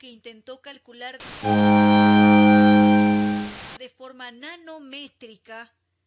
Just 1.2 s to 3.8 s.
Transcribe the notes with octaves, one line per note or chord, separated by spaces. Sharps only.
G#2 G5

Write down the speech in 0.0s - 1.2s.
que intentó calcular